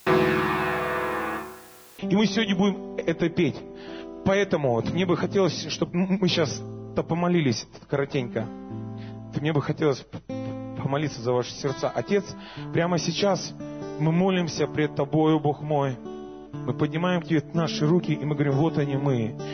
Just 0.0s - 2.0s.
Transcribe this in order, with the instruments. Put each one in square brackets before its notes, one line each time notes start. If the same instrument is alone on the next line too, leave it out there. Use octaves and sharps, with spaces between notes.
[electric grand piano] D2 G#2 E3 [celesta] F#4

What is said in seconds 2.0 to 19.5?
И мы сегодня будем это петь. Поэтому вот, мне бы хотелось, чтобы мы сейчас-то помолились коротенько. Мне бы хотелось помолиться за ваши сердца. Отец, прямо сейчас мы молимся пред Тобою, Бог мой. Мы поднимаем к Тебе наши руки, и мы говорим, вот они мы.